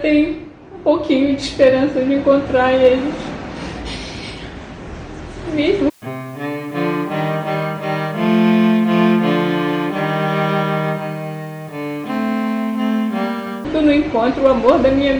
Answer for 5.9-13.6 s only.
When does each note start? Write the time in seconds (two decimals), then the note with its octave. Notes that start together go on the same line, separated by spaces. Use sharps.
6.02 C3
6.38 D3
6.73 D3 F3
7.09 D#3 G3
7.45 D#3 G3
7.80 D#3 G3
8.16 F3 A3
8.87 F3 A3
9.22 D3 F3
9.93 D#3 G3
10.99 D#3
11.71 D3
12.07 A3 C4
12.77 A3 C4
13.13 G3 A#3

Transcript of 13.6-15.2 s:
que eu não encontre o amor da minha